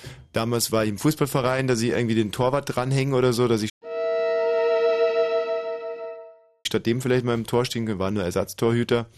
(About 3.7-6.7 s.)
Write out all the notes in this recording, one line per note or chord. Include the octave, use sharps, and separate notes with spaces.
A#4 E5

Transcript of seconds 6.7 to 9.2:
statt dem vielleicht mal im Tor stehen kann, war nur Ersatztorhüter.